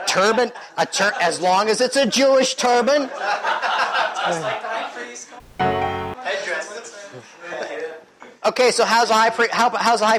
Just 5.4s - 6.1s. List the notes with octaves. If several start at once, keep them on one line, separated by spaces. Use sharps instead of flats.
F#2 C#3 F#3 A3 F#5
G5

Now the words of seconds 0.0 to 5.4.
turban, a tur- as long as it's a Jewish turban.